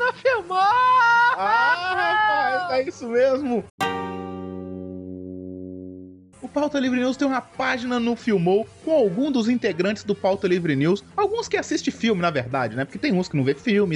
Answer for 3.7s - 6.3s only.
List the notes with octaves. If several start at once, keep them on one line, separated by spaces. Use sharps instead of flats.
F#2 G4 A#4